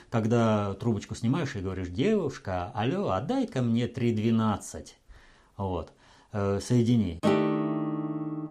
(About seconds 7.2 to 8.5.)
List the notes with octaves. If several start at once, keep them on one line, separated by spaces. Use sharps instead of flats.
D#3 A3 D4 E4 G4